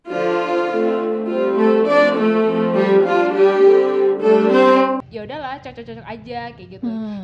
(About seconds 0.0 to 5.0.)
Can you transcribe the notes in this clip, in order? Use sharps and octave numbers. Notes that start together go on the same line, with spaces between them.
D3 F3 D4 F4
D3 A3 C4
G3 C4 F4
A3 A4
F3 C4 D4 D5
A3 A4
F3 C4
G3 G4
G3 D4 F4
G3 G4
D3 G3 C4
G3 A3 D4 A4
C4 C5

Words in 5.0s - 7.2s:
ya udahlah cocok-cocok aja kayak gitu. Hmm.